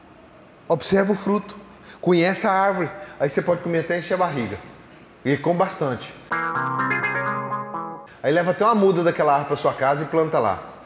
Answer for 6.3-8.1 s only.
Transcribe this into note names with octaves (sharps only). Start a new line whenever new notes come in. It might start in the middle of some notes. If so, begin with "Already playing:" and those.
E3 A#3
C3 A#3
G3 C4
F4 G#4
C3 G#4 C5
A#4 C#5
G#3
G#3
E3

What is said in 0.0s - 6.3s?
Observa o fruto, conhece a árvore, aí você pode comer até encher a barriga. E com bastante.